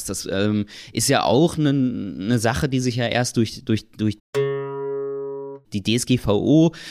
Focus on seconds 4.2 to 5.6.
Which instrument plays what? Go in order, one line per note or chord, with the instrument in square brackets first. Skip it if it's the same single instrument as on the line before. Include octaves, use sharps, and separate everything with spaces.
[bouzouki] C#3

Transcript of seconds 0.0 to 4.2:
Das ähm, ist ja auch eine ne Sache, die sich ja erst durch, durch, durch